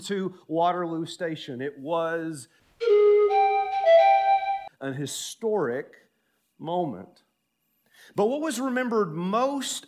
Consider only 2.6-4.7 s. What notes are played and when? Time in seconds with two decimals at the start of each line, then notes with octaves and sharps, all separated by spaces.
2.80 A#4
2.88 G#4
3.29 G5
3.71 G5
3.84 E5
3.98 G5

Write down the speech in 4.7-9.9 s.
an historic moment. But what was remembered most